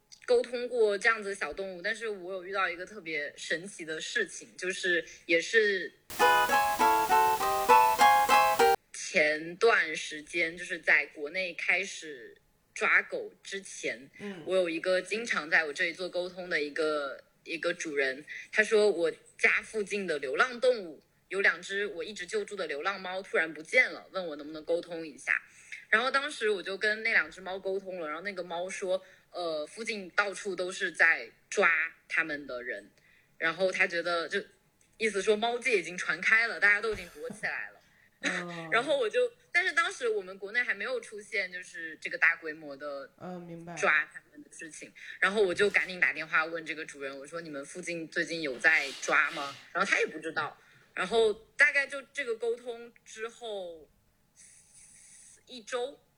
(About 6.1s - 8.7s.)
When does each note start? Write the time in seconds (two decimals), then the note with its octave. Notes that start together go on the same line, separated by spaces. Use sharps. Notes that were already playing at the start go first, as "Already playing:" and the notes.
6.19 F4 G#4 B4 D#5
6.49 C#5 E5 G#5 C6
6.79 E4 A4 C#5 F5
7.09 F#4 A4 C5
7.40 G4 C5 D#5
7.69 B4 E5 A5 C#6
7.99 C5 F5 G#5 C#6
8.29 C5 E5 G#5 C#6
8.59 G4 A#4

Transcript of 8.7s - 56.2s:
前段时间，就是在国内开始抓狗之前，嗯我有一个经常在我这里做沟通的一个一个主人，他说我家附近的流浪动物有两只我一直救助的流浪猫突然不见了，问我能不能沟通一下。然后当时我就跟那两只猫沟通了，然后那个猫说，呃，附近到处都是在抓它们的人，然后他觉得就意思说猫界已经传开了，大家都已经躲起来了。嗯， 然后我就，但是当时我们国内还没有出现就是这个大规模的嗯，明白。抓他们的事情，然后我就赶紧打电话问这个主人，我说你们附近最近有在抓吗？然后他也不知道，然后大概就这个沟通之后一周，